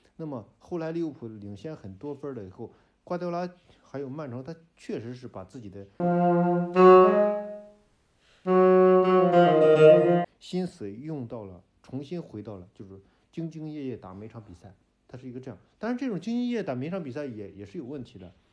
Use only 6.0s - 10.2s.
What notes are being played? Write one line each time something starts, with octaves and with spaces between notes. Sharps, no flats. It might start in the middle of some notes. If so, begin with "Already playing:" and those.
Already playing: F3
F#3
G#3
F#3
F#3
F3
F3
D#3
D#3
D#3
F3
D#3
F3